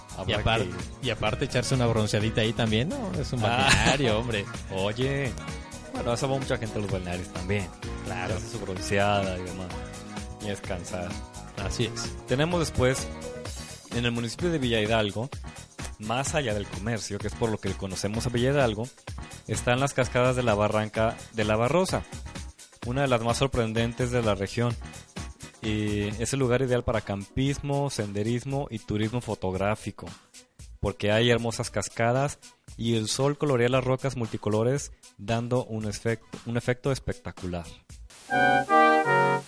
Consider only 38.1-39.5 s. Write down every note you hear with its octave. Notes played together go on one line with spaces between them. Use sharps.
D2 C3 B3 C#4 F#5 G5
A#3 D#4 G4
C#3 F#3 B3 A#4